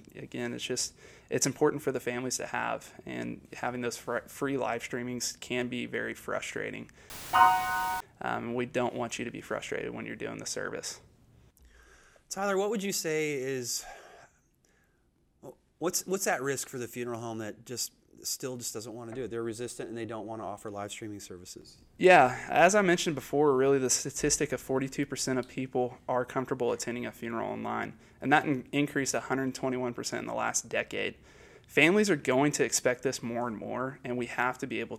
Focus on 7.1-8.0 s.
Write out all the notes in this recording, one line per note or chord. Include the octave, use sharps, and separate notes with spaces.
F#5 A#5 C6 D#6 F#6